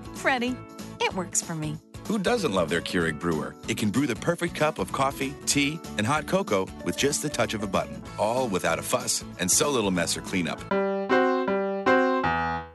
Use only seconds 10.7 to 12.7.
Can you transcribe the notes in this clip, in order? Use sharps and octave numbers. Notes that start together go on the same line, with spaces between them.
G3
C4 F#4 C5
G3
C4 F#4 C5
E2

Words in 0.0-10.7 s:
Freddie. It works for me. Who doesn't love their Keurig brewer? It can brew the perfect cup of coffee, tea, and hot cocoa with just the touch of a button, all without a fuss and so little mess or cleanup.